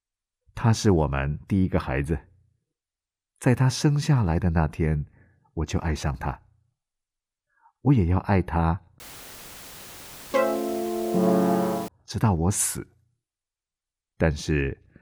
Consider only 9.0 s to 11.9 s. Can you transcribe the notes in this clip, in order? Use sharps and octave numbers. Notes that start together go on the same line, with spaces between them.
A3 C#4 F4 C5 E5
A2 C#3 F#3